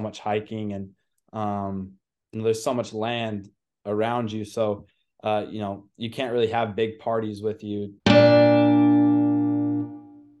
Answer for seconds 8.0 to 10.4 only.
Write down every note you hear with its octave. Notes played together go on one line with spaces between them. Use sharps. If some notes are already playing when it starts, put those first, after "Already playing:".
A#2 D4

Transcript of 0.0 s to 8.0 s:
much hiking, and um, and there's so much land around you. So, uh, you know, you can't really have big parties with you.